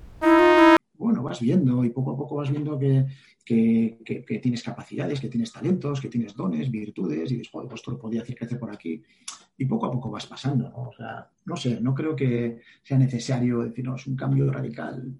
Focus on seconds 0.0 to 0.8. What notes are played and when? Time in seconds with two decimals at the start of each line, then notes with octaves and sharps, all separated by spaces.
0.23 D#4 E4
0.39 F4
0.54 F4
0.59 E4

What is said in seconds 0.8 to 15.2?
Bueno, vas viendo y poco a poco vas viendo que, que, tienes capacidades, que tienes talentos, que tienes dones, virtudes, y después pues tú lo podías hacer crecer por aquí. Y poco a poco vas pasando, ¿no? O sea, no sé, no creo que sea necesario decirnos un cambio radical.